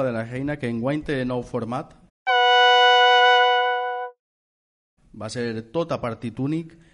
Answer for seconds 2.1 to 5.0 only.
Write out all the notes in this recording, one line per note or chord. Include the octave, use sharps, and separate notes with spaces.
B4 F#5